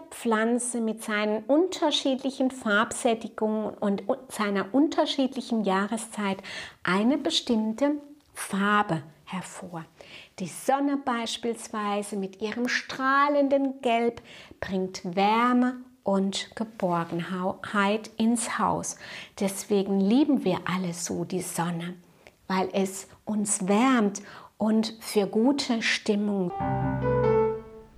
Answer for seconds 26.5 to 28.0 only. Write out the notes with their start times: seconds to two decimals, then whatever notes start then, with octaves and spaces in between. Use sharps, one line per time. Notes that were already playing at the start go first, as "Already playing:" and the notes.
Already playing: G4
26.60 C2
26.81 C2
27.02 A3 B4
27.23 A3 A4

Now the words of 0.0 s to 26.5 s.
Pflanze mit seinen unterschiedlichen Farbsättigungen und seiner unterschiedlichen Jahreszeit eine bestimmte Farbe hervor. Die Sonne beispielsweise mit ihrem strahlenden Gelb bringt Wärme und Geborgenheit ins Haus. Deswegen lieben wir alle so die Sonne weil es uns wärmt und für gute Stimmung